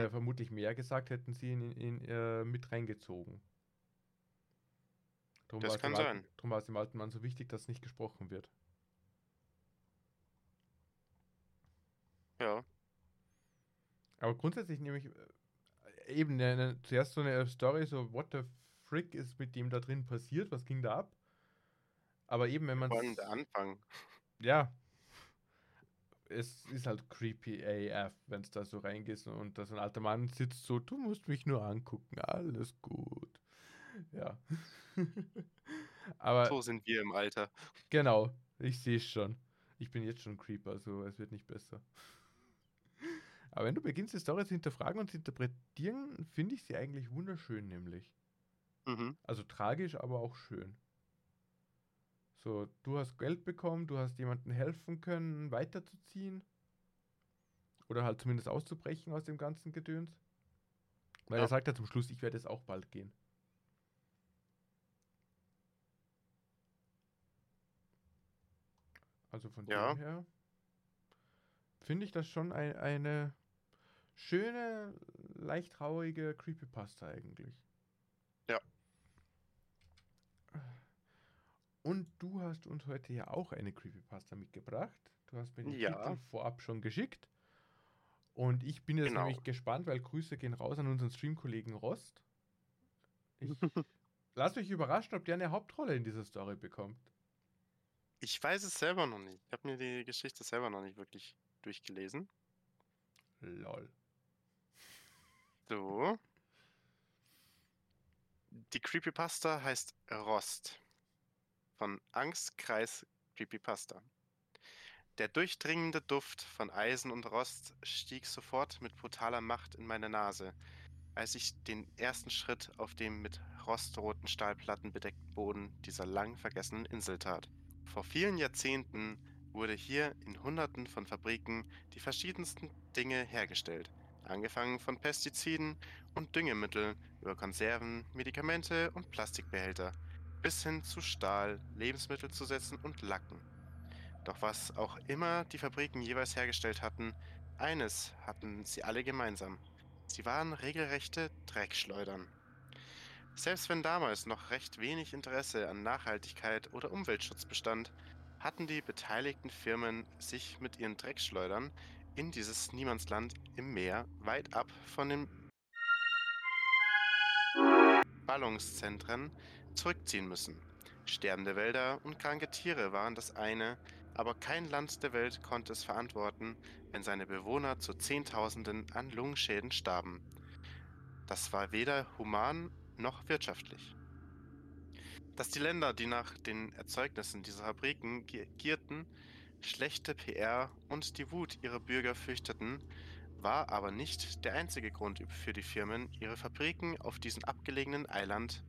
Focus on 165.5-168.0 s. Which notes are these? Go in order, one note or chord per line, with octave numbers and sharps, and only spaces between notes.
F6 A#6
C6
G#5 F#6 G#6
C#4 E4 F#4 G4 A#4 G#5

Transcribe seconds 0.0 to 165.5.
er vermutlich mehr gesagt, hätten sie ihn in, in, äh, mit reingezogen. Drum Das kann alten, sein. drum war es dem alten Mann so wichtig, dass nicht gesprochen wird. Ja. Aber grundsätzlich nehme ich äh, eben eine, zuerst so eine Story, so what the frick ist mit dem da drin passiert, was ging da ab? Aber eben, wenn man Vor allem der Anfang. ja, es ist halt creepy AF, wenn es da so reingehst und da so ein alter Mann sitzt so, du musst mich nur angucken, alles gut. Ja. Aber So sind wir im Alter. Genau, ich sehe es schon. Ich bin jetzt schon Creeper, so es wird nicht besser. Aber wenn du beginnst, die Story zu hinterfragen und zu interpretieren, finde ich sie eigentlich wunderschön, nämlich. Mhm. Also tragisch, aber auch schön. So, du hast Geld bekommen, du hast jemandem helfen können, weiterzuziehen. Oder halt zumindest auszubrechen aus dem ganzen Gedöns. Weil Ja. er sagt ja zum Schluss, ich werde jetzt auch bald gehen. Also von Ja. dem her finde ich das schon ein, eine schöne, leicht traurige Creepypasta eigentlich. Ja. Und du hast uns heute ja auch eine Creepypasta mitgebracht. Du hast mir den Ja. Titel vorab schon geschickt. Und ich bin jetzt Genau. nämlich gespannt, weil Grüße gehen raus an unseren Streamkollegen Rost. Ich lasse mich überraschen, ob der eine Hauptrolle in dieser Story bekommt. Ich weiß es selber noch nicht. Ich habe mir die Geschichte selber noch nicht wirklich durchgelesen. Lol. So. Die Creepypasta heißt Rost. Von Angstkreis Creepypasta. Der durchdringende Duft von Eisen und Rost stieg sofort mit brutaler Macht in meine Nase, als ich den ersten Schritt auf dem mit rostroten Stahlplatten bedeckten Boden dieser lang vergessenen Insel tat. Vor vielen Jahrzehnten wurde hier in Hunderten von Fabriken die verschiedensten Dinge hergestellt, angefangen von Pestiziden und Düngemitteln über Konserven, Medikamente und Plastikbehälter, bis hin zu Stahl, Lebensmittelzusätzen und Lacken. Doch was auch immer die Fabriken jeweils hergestellt hatten, eines hatten sie alle gemeinsam. Sie waren regelrechte Dreckschleudern. Selbst wenn damals noch recht wenig Interesse an Nachhaltigkeit oder Umweltschutz bestand, hatten die beteiligten Firmen sich mit ihren Dreckschleudern in dieses Niemandsland im Meer weit ab von den